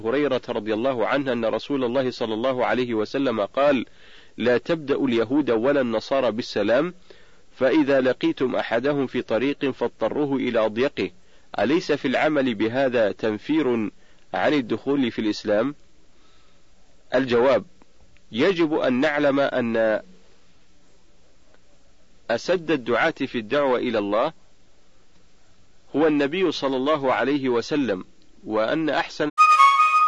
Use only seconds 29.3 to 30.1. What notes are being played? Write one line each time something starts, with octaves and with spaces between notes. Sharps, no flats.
D#6
D#6
C#6
D#6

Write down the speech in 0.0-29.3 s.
هريرة رضي الله عنه أن رسول الله صلى الله عليه وسلم قال: لا تبدأ اليهود ولا النصارى بالسلام، فإذا لقيتم أحدهم في طريق فاضطروه إلى أضيقه، أليس في العمل بهذا تنفير عن الدخول في الإسلام؟ الجواب: يجب أن نعلم أن أسد الدعاة في الدعوة إلى الله هو النبي صلى الله عليه وسلم وأن أحسن